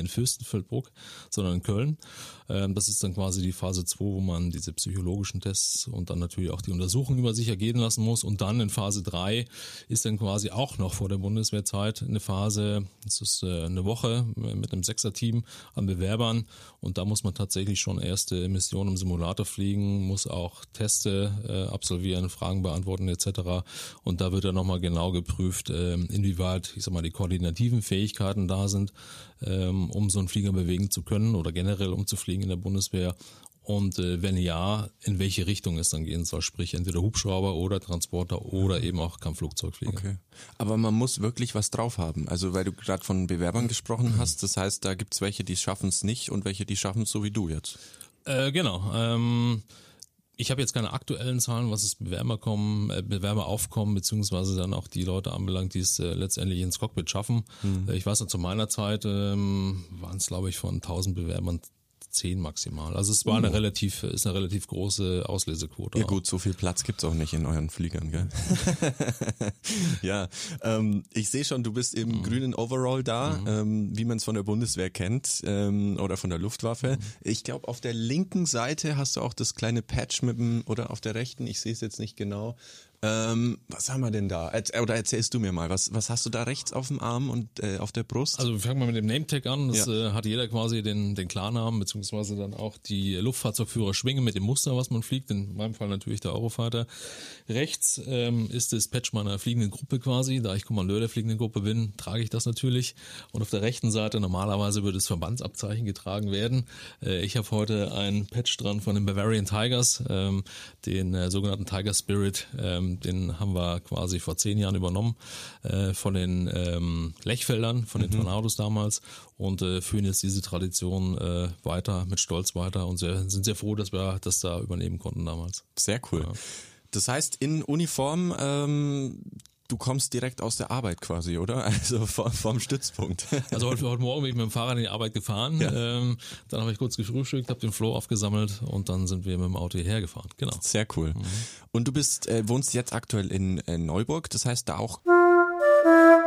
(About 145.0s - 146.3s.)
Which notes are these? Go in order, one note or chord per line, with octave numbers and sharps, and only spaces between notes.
F4
D5
E4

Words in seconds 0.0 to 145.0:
in Fürstenfeldbruck, sondern in Köln. Ähm, das ist dann quasi die Phase 2, wo man diese psychologischen Tests und dann natürlich auch die Untersuchung über sich ergehen lassen muss. Und dann in Phase 3 ist ist dann quasi auch noch vor der Bundeswehrzeit eine Phase, das ist äh, eine Woche mit einem Sechser-Team an Bewerbern. Und da muss man tatsächlich schon erste Missionen im Simulator fliegen, muss auch Teste äh, absolvieren, Fragen beantworten etc. Und da wird dann nochmal genau geprüft, äh, inwieweit, ich sag mal, die koordinativen Fähigkeiten da sind, ähm, um so einen Flieger bewegen zu können oder generell um zu fliegen in der Bundeswehr und äh, wenn ja, in welche Richtung es dann gehen soll, sprich entweder Hubschrauber oder Transporter oder eben auch Kampfflugzeugflieger. Okay. Aber man muss wirklich was drauf haben. Also weil du gerade von Bewerbern gesprochen hast, das heißt, da gibt's welche, die schaffen es nicht und welche, die schaffen es so wie du jetzt. Äh, genau. Ähm, ich habe jetzt keine aktuellen Zahlen, was es Bewerber kommen, äh, Bewerber aufkommen, beziehungsweise dann auch die Leute anbelangt, die es äh, letztendlich ins Cockpit schaffen. Mhm. Ich weiß noch, zu meiner Zeit ähm, waren es, glaube ich, von 1000 Bewerbern zehn maximal. Also es war eine uh. relativ, ist eine relativ große Auslesequote. Ja gut, so viel Platz gibt's auch nicht in euren Fliegern, gell? ja, ähm, ich sehe schon, du bist im mhm. grünen Overall da, mhm. ähm, wie man es von der Bundeswehr kennt ähm, oder von der Luftwaffe. Mhm. Ich glaube, auf der linken Seite hast du auch das kleine Patch mit dem, oder auf der rechten, ich sehe es jetzt nicht genau, ähm, was haben wir denn da? Oder erzählst du mir mal, was, was hast du da rechts auf dem Arm und äh, auf der Brust? Also wir fangen mal mit dem Nametag an. Das ja. äh, hat jeder quasi den, den Klarnamen, beziehungsweise dann auch die Luftfahrzeugführer Schwinge mit dem Muster, was man fliegt. In meinem Fall natürlich der Eurofighter. Rechts ähm, ist das Patch meiner fliegenden Gruppe quasi. Da ich Kommandeur der fliegenden Gruppe bin, trage ich das natürlich. Und auf der rechten Seite normalerweise würde das Verbandsabzeichen getragen werden. Äh, ich habe heute ein Patch dran von den Bavarian Tigers, ähm, den äh, sogenannten Tiger Spirit. Ähm, den haben wir quasi vor zehn Jahren übernommen äh, von den ähm, Lechfeldern, von den mhm. Tornados damals und äh, führen jetzt diese Tradition äh, weiter, mit Stolz weiter und sehr, sind sehr froh, dass wir das da übernehmen konnten damals. Sehr cool. Ja. Das heißt, in Uniform ähm, du kommst direkt aus der Arbeit quasi, oder? Also vom, vom Stützpunkt. Also heute, heute Morgen bin ich mit dem Fahrrad in die Arbeit gefahren. Ja. Ähm, dann habe ich kurz gefrühstückt, habe den Flow aufgesammelt und dann sind wir mit dem Auto hierher gefahren. Genau. Sehr cool. Mhm. Und du bist äh, wohnst jetzt aktuell in äh, Neuburg, das heißt da auch